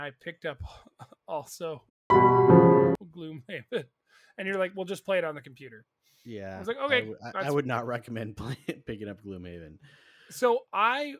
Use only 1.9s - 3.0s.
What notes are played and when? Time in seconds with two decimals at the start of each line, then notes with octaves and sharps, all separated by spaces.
2.10 B2 G3 B5
2.48 C#3 F3